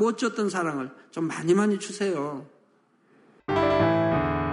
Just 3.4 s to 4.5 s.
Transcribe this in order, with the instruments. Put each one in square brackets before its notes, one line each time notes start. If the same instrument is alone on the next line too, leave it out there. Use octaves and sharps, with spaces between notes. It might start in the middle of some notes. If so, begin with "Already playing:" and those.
[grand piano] G2 D3 G4
E4
D4
E4
A2 E3
E2 D3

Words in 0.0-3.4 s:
못 줬던 사랑을 좀 많이 많이 주세요.